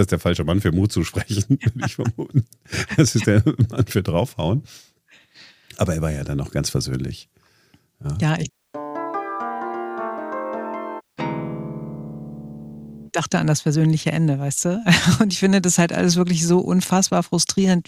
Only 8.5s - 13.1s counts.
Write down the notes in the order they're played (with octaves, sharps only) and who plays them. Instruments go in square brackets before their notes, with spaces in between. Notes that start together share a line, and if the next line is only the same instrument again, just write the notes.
[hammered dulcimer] D3
E4
G4
A#3
F4
F4
A3
D#4
C5
A3
C6
[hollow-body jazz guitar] D2 C3 E3 G#3 A#5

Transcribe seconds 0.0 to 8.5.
das der falsche Mann für Mut zu sprechen, würde ich vermuten. Das ist der Mann für draufhauen. Aber er war ja dann noch ganz versöhnlich. Ja. ja. ich